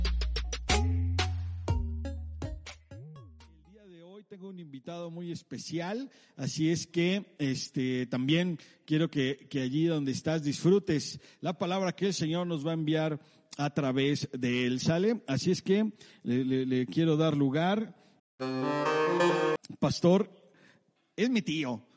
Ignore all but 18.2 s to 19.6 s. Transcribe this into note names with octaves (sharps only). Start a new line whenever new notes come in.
C3
D3
D#3
F3
F3
D#3